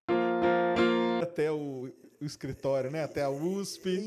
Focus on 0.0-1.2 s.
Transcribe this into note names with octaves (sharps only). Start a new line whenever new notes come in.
F3 A#3 F4
F3 A#3 F4
F3 A#3 F4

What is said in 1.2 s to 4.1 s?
até o, o, escritório, né? até a USP.